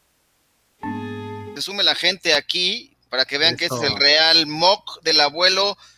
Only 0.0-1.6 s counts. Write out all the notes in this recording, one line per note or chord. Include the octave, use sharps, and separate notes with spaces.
G#2 A#3 B3 D4 G#4 A5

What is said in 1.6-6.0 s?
se sume la gente aquí, para que vean que este es el real mock del abuelo.